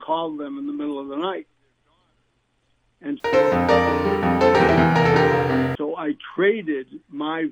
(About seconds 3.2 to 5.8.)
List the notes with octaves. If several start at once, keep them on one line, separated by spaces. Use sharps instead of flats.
A#4
D3 A4 C5
F2
F2 A#4 D5
D3
G3
F2
D3 A4 C5
G4 A#4
E2
E4 G4
E2
F1 A#4
A4
D3 G4 A#4
F1
C3